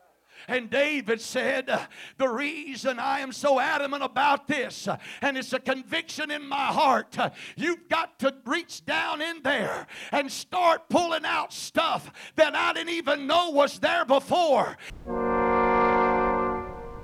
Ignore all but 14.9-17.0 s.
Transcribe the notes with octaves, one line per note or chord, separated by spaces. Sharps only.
F#3 A#3 D4 C5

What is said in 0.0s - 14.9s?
And David said, uh, The reason I am so adamant about this, uh, and it's a conviction in my heart, uh, you've got to reach down in there and start pulling out stuff that I didn't even know was there before,